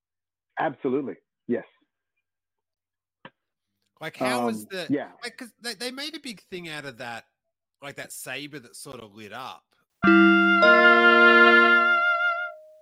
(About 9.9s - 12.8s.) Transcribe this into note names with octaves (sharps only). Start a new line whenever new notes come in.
G3 E4 F5
A#3 F4 D#5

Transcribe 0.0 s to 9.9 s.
Absolutely. Yes. Like, how was Um, the yeah. like? Because they, they made a big thing out of that, like that saber that sort of lit up.